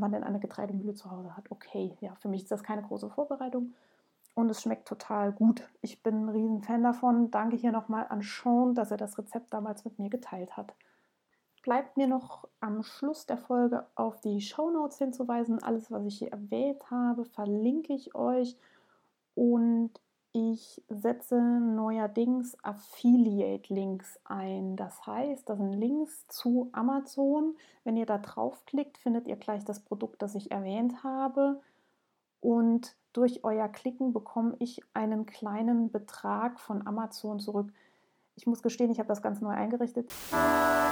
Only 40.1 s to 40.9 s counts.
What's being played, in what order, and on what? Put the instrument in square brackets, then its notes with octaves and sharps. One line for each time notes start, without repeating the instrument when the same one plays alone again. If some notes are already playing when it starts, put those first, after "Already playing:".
[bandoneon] E2 D4 E4